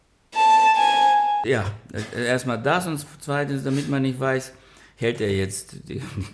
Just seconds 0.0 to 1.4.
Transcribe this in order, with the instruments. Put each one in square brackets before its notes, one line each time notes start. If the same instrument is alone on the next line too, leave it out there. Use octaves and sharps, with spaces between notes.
[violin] A5
G#5